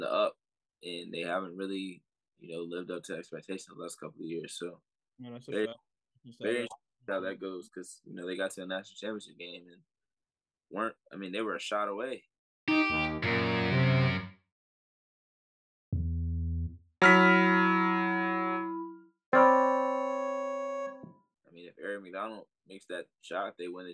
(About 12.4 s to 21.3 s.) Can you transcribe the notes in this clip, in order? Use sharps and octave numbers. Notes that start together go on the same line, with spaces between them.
D#4 G4
D#2
F#2 A#2
C3
E2
F#3 E4 B5 F6 B6
C4 C#5 D5 B5 F6 A6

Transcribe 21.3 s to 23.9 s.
I mean, if Aari McDonald makes that shot, they win the